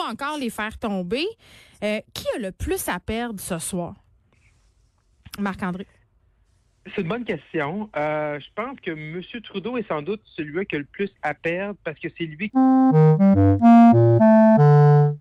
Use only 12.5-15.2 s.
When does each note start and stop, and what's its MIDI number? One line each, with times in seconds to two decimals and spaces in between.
12.55 12.88 60
12.92 13.12 51
13.19 13.33 55
13.35 13.53 43
13.62 13.93 58
13.93 14.18 46
14.20 14.57 57
14.58 15.09 50